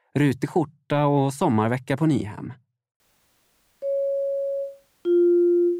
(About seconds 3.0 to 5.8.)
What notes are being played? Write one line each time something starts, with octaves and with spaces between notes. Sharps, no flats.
C#5
F4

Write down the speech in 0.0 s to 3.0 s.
rutig skjorta och sommarvecka på Nyhem.